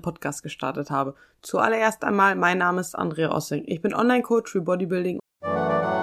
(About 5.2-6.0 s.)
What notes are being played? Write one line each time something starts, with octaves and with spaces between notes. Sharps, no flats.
F#2 E3 A3 D5
F#5
D5
A2 F#3 A3 F#5